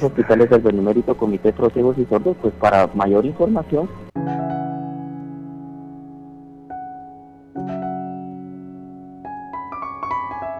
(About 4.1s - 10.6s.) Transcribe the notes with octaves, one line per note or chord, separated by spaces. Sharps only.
C#3 E3 G#5
F#5
E5
F#5
F#5
C#3 F#3 F#5
E5
F#5
G#5
B5
D6
C#6
C#6
B5
G#5
E5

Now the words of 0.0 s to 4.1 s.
hospitales del Benemérito Comité de Ciegos y Sordos, pues para mayor información